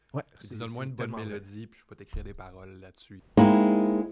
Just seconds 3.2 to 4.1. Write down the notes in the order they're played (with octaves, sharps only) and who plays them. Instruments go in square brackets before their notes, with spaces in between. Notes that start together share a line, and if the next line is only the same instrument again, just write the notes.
[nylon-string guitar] G#3 A#3 C4 D#4 E4